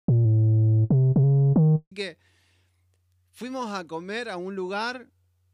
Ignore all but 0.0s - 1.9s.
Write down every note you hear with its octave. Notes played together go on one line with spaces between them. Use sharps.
A#2
A2
C3
C3
C#3
D#3